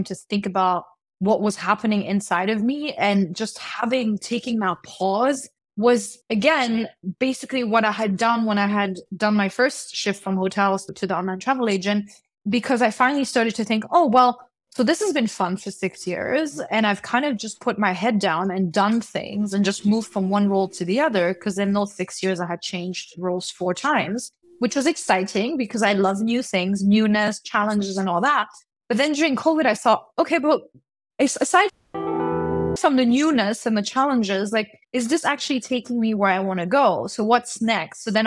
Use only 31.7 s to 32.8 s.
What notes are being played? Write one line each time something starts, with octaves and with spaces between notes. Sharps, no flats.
E3 G4
A4
B3
B4
E2
C3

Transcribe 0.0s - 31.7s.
to think about what was happening inside of me and just having taking that pause was again basically what I had done when I had done my first shift from hotels to the online travel agent because I finally started to think, oh, well, so this has been fun for six years. And I've kind of just put my head down and done things and just moved from one role to the other. Cause in those six years, I had changed roles four times, which was exciting because I love new things, newness, challenges, and all that. But then during COVID, I thought, okay, but aside